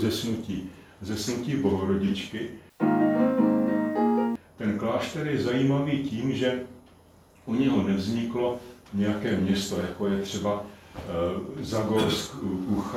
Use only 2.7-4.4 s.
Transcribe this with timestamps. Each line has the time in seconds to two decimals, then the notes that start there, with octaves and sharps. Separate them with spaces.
2.80 G#2 D#3 A#3 F4
2.99 D#4
3.15 A#3
3.19 C4
3.37 G#2 D#3 A#3 C4
3.67 D#4
3.95 A#2 A#3 G#4
4.17 A#4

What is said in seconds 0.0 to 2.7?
zesnutí, zesnutí Bohorodičky.